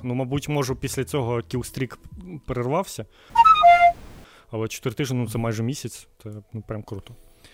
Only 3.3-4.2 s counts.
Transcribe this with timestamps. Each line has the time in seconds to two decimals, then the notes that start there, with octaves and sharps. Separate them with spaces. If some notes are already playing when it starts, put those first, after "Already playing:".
3.35 A#5
3.44 E6
3.54 D#6
3.63 F5